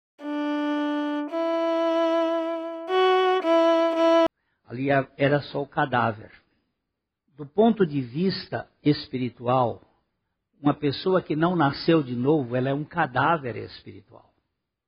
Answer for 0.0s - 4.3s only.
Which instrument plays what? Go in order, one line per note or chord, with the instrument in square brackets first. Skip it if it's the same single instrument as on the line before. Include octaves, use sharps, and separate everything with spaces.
[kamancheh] D4
E4
F#4
E4
E4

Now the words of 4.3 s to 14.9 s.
Ali era só o cadáver. Do ponto de vista espiritual, uma pessoa que não nasceu de novo, ela é um cadáver espiritual.